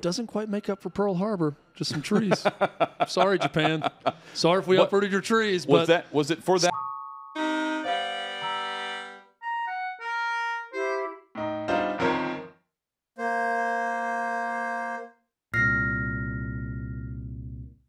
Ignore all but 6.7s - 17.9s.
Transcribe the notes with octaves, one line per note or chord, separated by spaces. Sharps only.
A5 C#6 D#6
C3 D#4
G3 B3 C5 D5 F5
A#5 E6
A#5
F#5
A#4
E4 G4 C5
A2 D#4
G3 B3 D4 D#4 F4 C5
G1 D#3 F3 C4 A#4 C#5
A#3 C5
C2 A#2 F6 A#6 C7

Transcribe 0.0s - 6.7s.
doesn't quite make up for Pearl Harbor. Just some trees. Sorry, Japan. Sorry if we What- uprooted your trees, was but that was it for that?